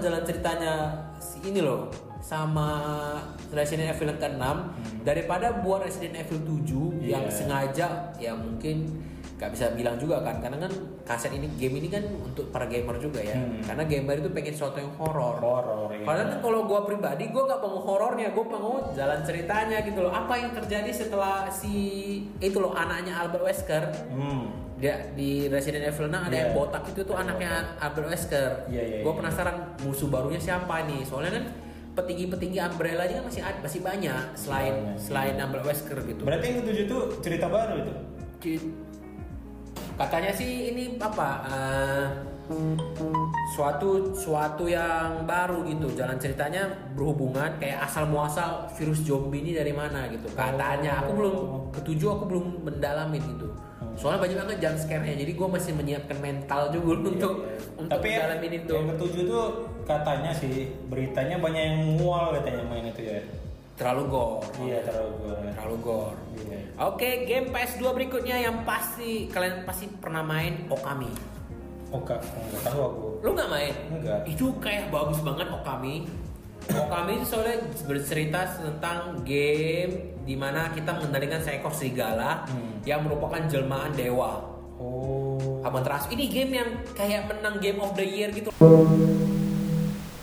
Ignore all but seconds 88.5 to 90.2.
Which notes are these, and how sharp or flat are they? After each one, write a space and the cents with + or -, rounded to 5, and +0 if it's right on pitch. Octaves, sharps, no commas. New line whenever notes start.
D#3 +45 G3 +35 B4 +0